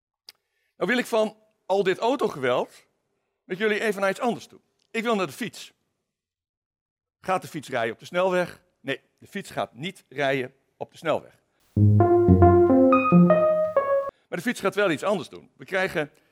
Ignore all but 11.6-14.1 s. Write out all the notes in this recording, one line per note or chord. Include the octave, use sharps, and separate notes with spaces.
G#2
F4
F#2
F4
C4
D#6
F3
D#5
C#5